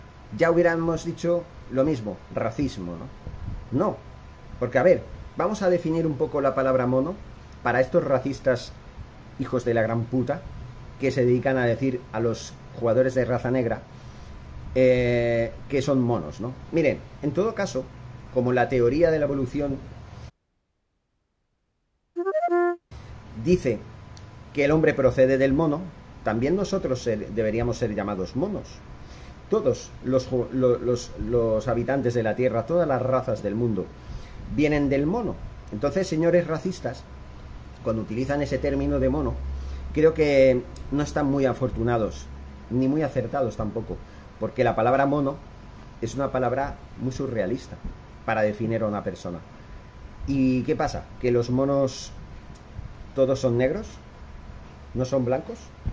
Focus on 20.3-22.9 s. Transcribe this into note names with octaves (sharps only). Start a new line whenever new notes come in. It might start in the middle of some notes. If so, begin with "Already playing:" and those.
F4
G4
D#5
F5
F4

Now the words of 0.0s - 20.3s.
ya hubiéramos dicho lo mismo, racismo, ¿no? No. Porque, a ver, vamos a definir un poco la palabra mono para estos racistas hijos de la gran puta que se dedican a decir a los jugadores de raza negra eh, que son monos, ¿no? Miren, en todo caso, como la teoría de la evolución